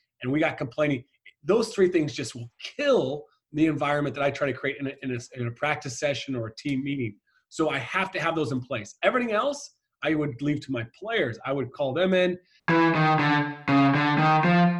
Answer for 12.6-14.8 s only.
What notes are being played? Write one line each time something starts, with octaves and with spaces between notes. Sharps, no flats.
E3
D#3
D3
C#3
D3
D#3
F3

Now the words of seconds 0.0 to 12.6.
and we got complaining. Those three things just will kill the environment that I try to create in a, in a, in a practice session or a team meeting. So I have to have those in place. Everything else, I would leave to my players. I would call them in.